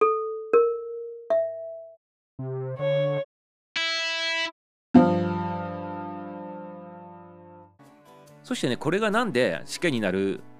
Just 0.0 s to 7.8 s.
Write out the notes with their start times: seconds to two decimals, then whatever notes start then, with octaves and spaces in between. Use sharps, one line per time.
0.01 A4
0.53 A#4
1.30 E5
2.39 C3
2.79 D3 C#5
3.77 E4
4.94 G2 F3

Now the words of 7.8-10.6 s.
そしてねこれがなんで試験になる